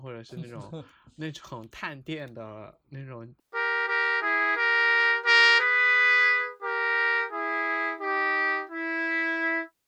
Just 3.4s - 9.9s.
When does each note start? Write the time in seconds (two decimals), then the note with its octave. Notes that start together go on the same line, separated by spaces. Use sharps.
3.53 G4 A#4
3.88 G4 A#4
4.22 E4 G#4
4.56 G4 A#4
5.25 G4 A#4
5.60 G#4 B4
6.63 G4 A#4
7.31 E4 G#4
8.00 D#4 G4
8.68 E4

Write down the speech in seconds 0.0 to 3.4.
或者是那种那种探店的那种